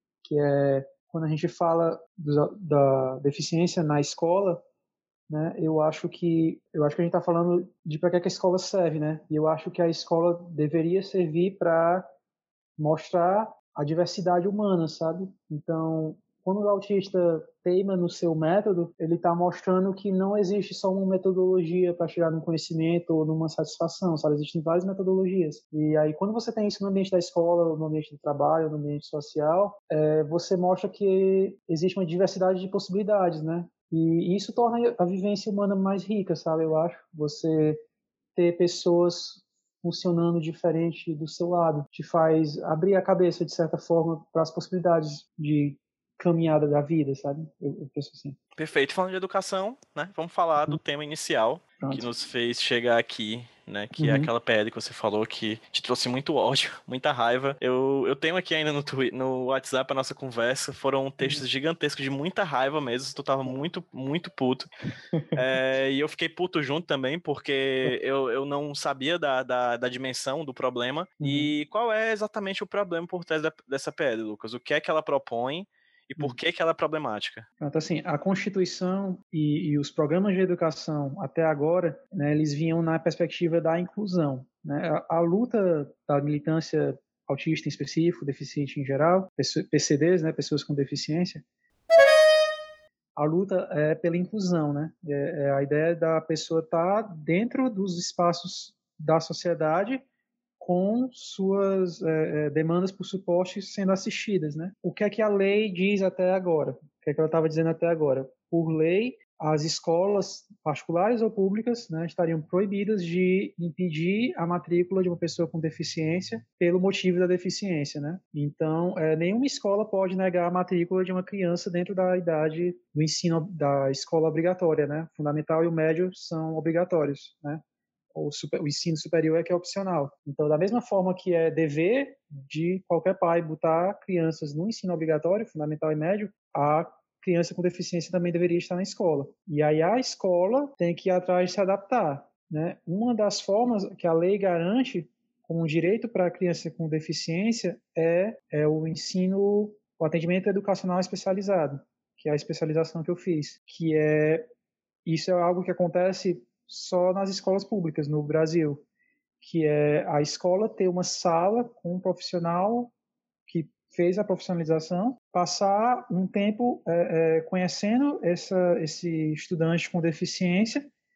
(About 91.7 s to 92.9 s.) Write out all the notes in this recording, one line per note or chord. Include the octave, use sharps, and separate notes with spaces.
E5
C#5
D#5